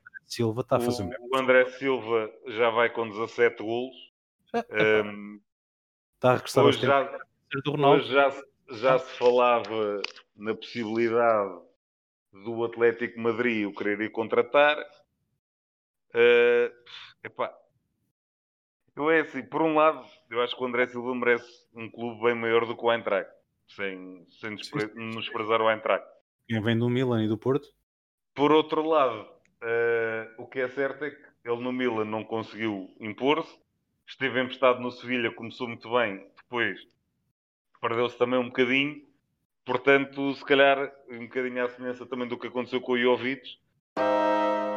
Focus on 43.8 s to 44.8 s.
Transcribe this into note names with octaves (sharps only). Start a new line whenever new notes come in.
G#2 D#4 G4 C5 E5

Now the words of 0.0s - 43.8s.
Silva está a fazer o, o André Silva já vai com 17 golos. Um, está a regressar hoje já, hoje já, já se falava na possibilidade do Atlético Madrid o querer ir contratar. Uh, epá, eu é assim, por um lado, eu acho que o André Silva merece um clube bem maior do que o Eintracht sem, sem desprezar o Eintracht. Quem vem do Milan e do Porto? Por outro lado, uh, o que é certo é que ele no Milan não conseguiu impor-se, esteve emprestado no Sevilha, começou muito bem, depois perdeu-se também um bocadinho, portanto, se calhar, um bocadinho à semelhança também do que aconteceu com o Jovic,